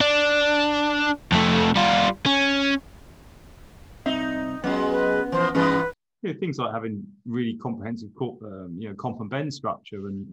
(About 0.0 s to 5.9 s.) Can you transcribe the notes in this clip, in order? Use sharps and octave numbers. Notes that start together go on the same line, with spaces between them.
D4
F2 A3
G3 F4
C#4
C2 C4 D#4 E5
F#3 G#3 B3 C#4 F4
B4
E3 F3 C5
G2 E3 B3 C#4 G#4 B4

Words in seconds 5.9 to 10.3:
you know, things like having really comprehensive um, you know comp and ben structure and,